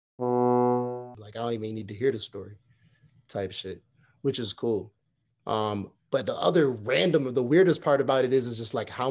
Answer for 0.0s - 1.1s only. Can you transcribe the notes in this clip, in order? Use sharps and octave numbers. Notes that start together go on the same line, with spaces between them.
B2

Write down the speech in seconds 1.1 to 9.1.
Like I don't even need to hear the story type shit, which is cool. Um, but the other random, the weirdest part about it is, is just like how